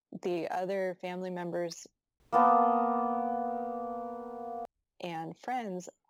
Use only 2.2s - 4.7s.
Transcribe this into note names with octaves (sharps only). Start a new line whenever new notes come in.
A#3 B3 A5